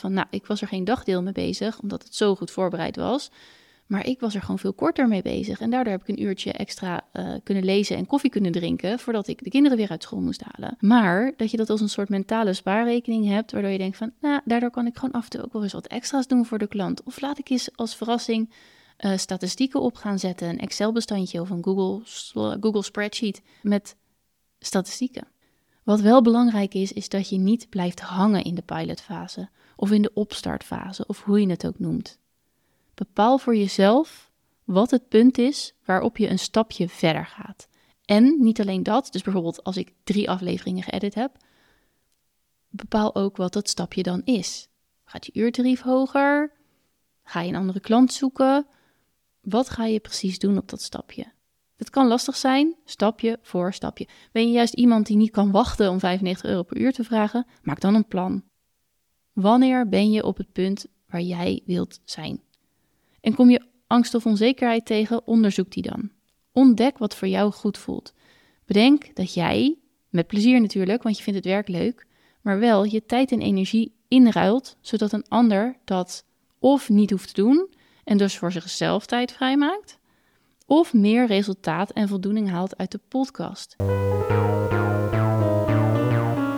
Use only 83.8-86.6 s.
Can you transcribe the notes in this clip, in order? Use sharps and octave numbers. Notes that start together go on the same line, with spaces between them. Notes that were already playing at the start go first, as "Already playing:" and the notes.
Already playing: G2 D#5
B4
G#4
A4
G#2 A#4
G#2 F4
A2 E4
G#2 D#4
A2 D4
A#2 D4
B2
A#2
C#4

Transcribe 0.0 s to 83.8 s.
Van nou, ik was er geen dagdeel mee bezig, omdat het zo goed voorbereid was. Maar ik was er gewoon veel korter mee bezig. En daardoor heb ik een uurtje extra uh, kunnen lezen en koffie kunnen drinken. voordat ik de kinderen weer uit school moest halen. Maar dat je dat als een soort mentale spaarrekening hebt. waardoor je denkt van, nou, daardoor kan ik gewoon af en toe ook wel eens wat extra's doen voor de klant. Of laat ik eens als verrassing uh, statistieken op gaan zetten. Een Excel-bestandje of een Google, Google Spreadsheet. met statistieken. Wat wel belangrijk is, is dat je niet blijft hangen in de pilotfase of in de opstartfase of hoe je het ook noemt. Bepaal voor jezelf wat het punt is waarop je een stapje verder gaat. En niet alleen dat, dus bijvoorbeeld als ik drie afleveringen geëdit heb, bepaal ook wat dat stapje dan is. Gaat je uurtarief hoger? Ga je een andere klant zoeken? Wat ga je precies doen op dat stapje? Het kan lastig zijn, stapje voor stapje. Ben je juist iemand die niet kan wachten om 95 euro per uur te vragen? Maak dan een plan. Wanneer ben je op het punt waar jij wilt zijn? En kom je angst of onzekerheid tegen, onderzoek die dan. Ontdek wat voor jou goed voelt. Bedenk dat jij, met plezier natuurlijk, want je vindt het werk leuk, maar wel je tijd en energie inruilt, zodat een ander dat of niet hoeft te doen en dus voor zichzelf tijd vrijmaakt, of meer resultaat en voldoening haalt uit de podcast.